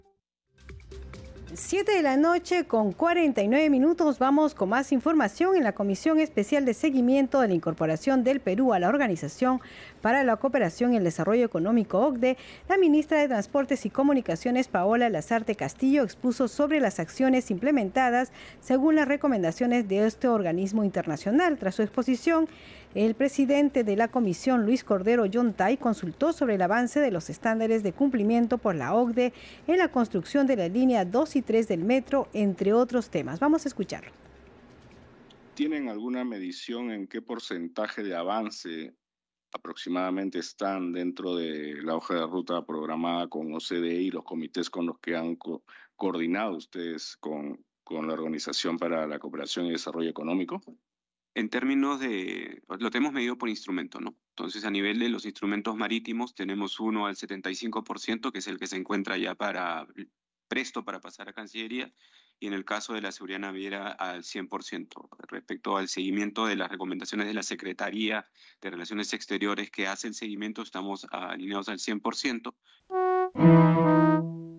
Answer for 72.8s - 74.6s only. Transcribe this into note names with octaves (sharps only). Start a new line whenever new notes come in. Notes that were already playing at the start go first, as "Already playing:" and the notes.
F#4
E3 D#4
D#4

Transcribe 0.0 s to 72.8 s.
7 de la noche con 49 minutos vamos con más información en la Comisión Especial de Seguimiento de la Incorporación del Perú a la Organización para la Cooperación y el Desarrollo Económico OCDE. La ministra de Transportes y Comunicaciones Paola Lazarte Castillo expuso sobre las acciones implementadas según las recomendaciones de este organismo internacional. Tras su exposición, el presidente de la comisión, Luis Cordero Yontay, consultó sobre el avance de los estándares de cumplimiento por la OCDE en la construcción de la línea 2 y 3 del metro, entre otros temas. Vamos a escucharlo. ¿Tienen alguna medición en qué porcentaje de avance aproximadamente están dentro de la hoja de ruta programada con OCDE y los comités con los que han coordinado ustedes con, con la Organización para la Cooperación y Desarrollo Económico? En términos de, lo tenemos medido por instrumento, ¿no? Entonces, a nivel de los instrumentos marítimos, tenemos uno al 75%, que es el que se encuentra ya para presto para pasar a Cancillería, y en el caso de la seguridad naviera al 100%. Respecto al seguimiento de las recomendaciones de la Secretaría de Relaciones Exteriores que hace el seguimiento, estamos alineados al 100%.